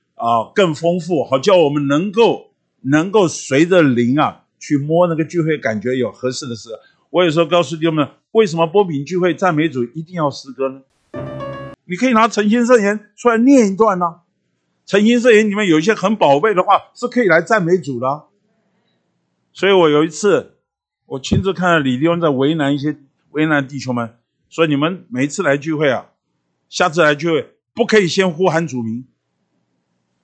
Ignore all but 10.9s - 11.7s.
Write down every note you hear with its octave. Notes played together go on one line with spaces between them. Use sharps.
C#2 C3 E3 D5
D5
C#5
C#5